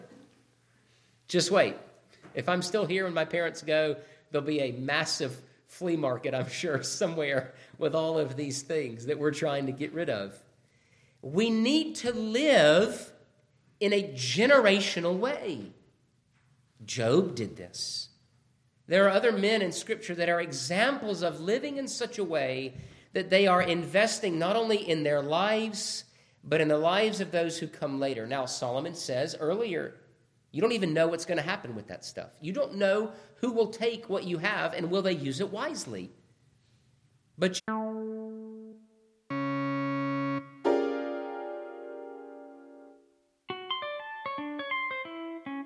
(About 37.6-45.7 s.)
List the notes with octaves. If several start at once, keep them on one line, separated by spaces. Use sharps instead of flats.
A3
C#3 C#4
C#4 F4 G4 G#4 A#4 D5
F#4
C6
D5
A5
C#5
D4
C#5
C6
C5
E4
C#4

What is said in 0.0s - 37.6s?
Just wait. If I'm still here when my parents go, there'll be a massive flea market, I'm sure, somewhere with all of these things that we're trying to get rid of. We need to live in a generational way. Job did this. There are other men in Scripture that are examples of living in such a way that they are investing not only in their lives, but in the lives of those who come later. Now, Solomon says earlier, you don't even know what's going to happen with that stuff. You don't know who will take what you have and will they use it wisely. But